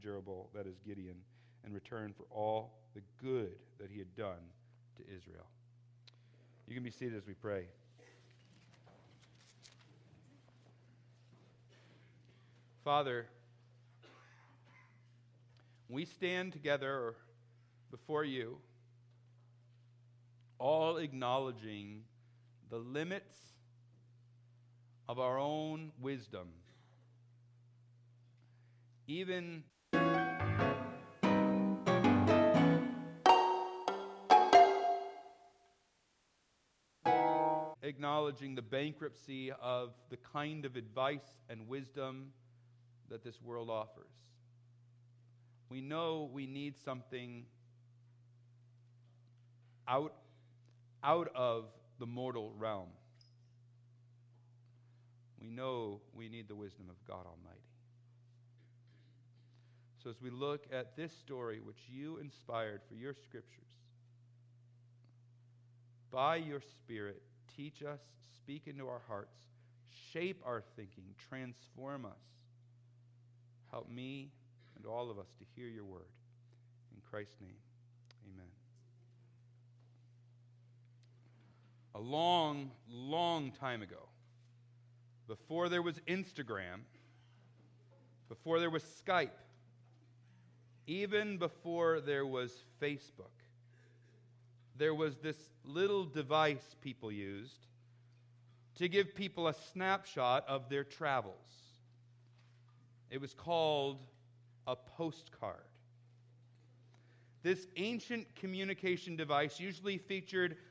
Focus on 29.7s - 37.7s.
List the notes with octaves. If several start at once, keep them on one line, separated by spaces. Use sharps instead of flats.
E3 B3 C#4 F4
F#5 G6
G#1
C#3 F3 A3 B3 C#4
G3 C4 D#4 A#4 B4
B1 F3 G4 C#5
G2 B3 D4 G#4 G#5
E4 A4 D#5
E3 B3 C#4 F#5
F#4 A#5
G3
A3 F#4 G#5
G4 F5
D#3 E4 A#4 B4 F#5 G#5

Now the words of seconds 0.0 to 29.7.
Jerubbaal, that is Gideon, in return for all the good that he had done to Israel. You can be seated as we pray. Father, we stand together before you, all acknowledging the limits of our own wisdom, even